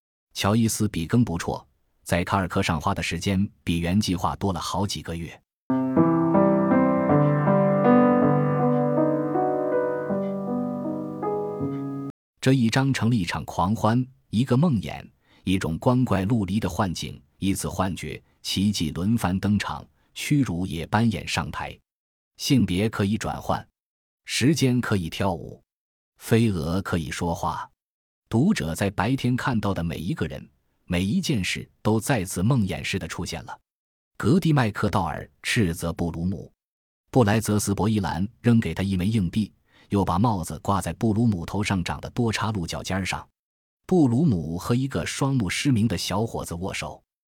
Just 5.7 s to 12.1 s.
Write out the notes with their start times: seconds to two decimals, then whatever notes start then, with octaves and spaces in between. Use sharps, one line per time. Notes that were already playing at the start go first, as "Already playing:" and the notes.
Already playing: C3
5.97 E3
6.34 G3
6.71 C4
7.09 D3
7.47 G3
7.84 B3
8.22 D3
8.59 B3
8.97 D#4
9.34 F#4
9.72 B4
10.10 G3
10.47 B3
10.84 D#4
11.23 G#4
11.60 C#3